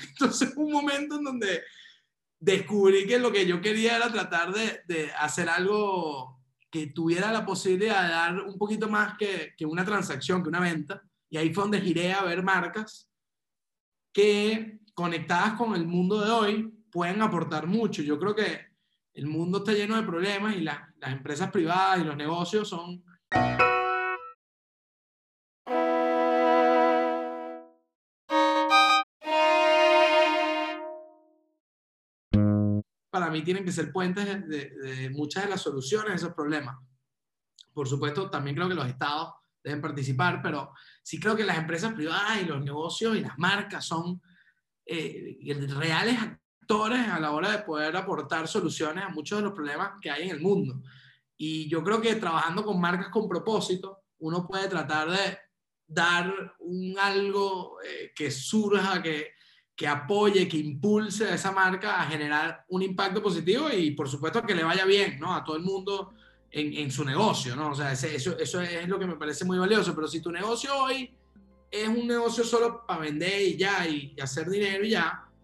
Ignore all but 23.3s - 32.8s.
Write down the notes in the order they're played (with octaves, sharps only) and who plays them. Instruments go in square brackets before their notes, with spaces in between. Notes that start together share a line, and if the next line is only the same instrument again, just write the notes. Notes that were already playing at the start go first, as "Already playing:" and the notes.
[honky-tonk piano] B1 F#5 A#6
[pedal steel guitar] F#4 [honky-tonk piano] B4 E6 D#7
[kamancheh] B3 E4
[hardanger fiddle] D#4 C#5
G5 D#6
[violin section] D#4 F4
[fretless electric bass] G#2